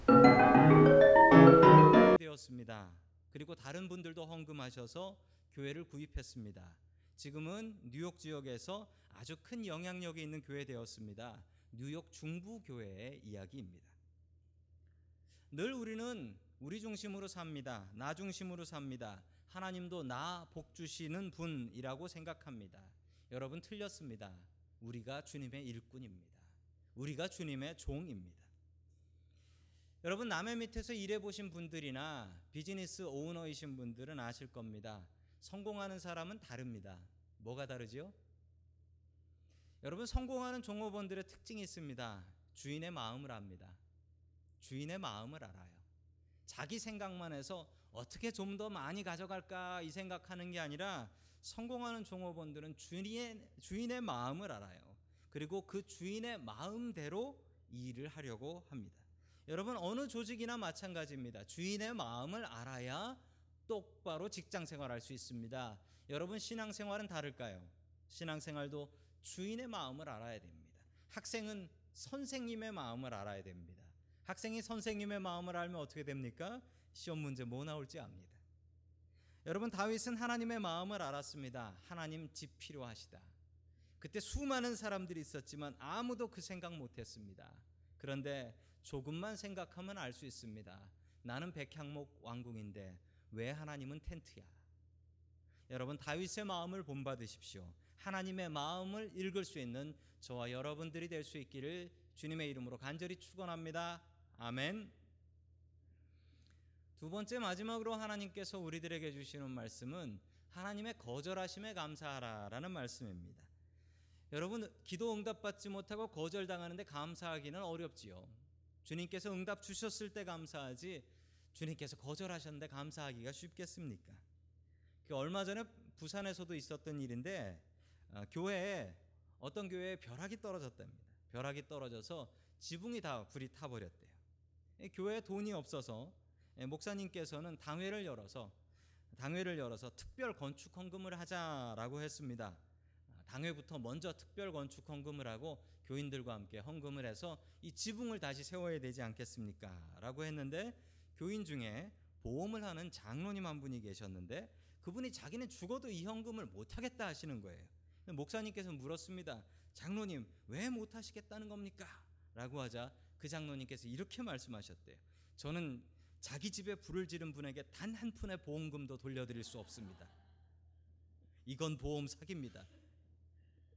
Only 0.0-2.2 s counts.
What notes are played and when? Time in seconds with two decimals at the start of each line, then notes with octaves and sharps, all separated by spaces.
0.08 A#2 C#3 B4
0.24 G#2 B2 F#5
0.39 G#2 C#4
0.54 B2 D#3 C#4
0.70 G#4
0.86 C#5
1.01 D#5
1.16 E4
1.31 C#3 E3 G#4
1.47 B4
1.62 D#3 F#3 B5
1.78 A#4
1.93 F#3 A#3 D#5